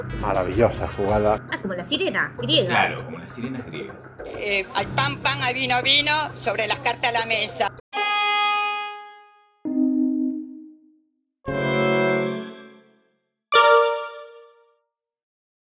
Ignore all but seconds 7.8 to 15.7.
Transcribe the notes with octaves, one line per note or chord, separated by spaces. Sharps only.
G#4
C4 D#4
C#3 F#3 A3 E4 B4 C5 D6 G#6
A#4 D5 D6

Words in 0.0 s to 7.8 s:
Maravillosa jugada. Ah, como la sirena, griega. Claro, como las sirenas griegas. Eh, al pan, pan, al vino, vino, sobre las cartas a la mesa.